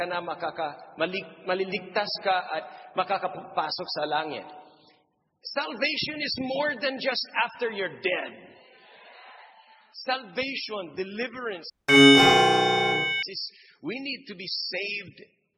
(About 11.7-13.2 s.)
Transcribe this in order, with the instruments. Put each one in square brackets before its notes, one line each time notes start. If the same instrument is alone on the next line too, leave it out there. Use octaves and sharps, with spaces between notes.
[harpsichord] C#3 [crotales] G6 C#7 F#7
[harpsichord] B1 D#3 F4